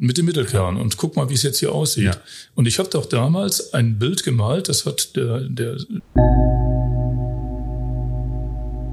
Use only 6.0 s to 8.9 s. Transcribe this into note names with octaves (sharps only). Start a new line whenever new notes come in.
G#1 B2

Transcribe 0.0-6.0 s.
Mit dem Mittelkern. Und guck mal, wie es jetzt hier aussieht. Ja. Und ich habe doch damals ein Bild gemalt, das hat der, der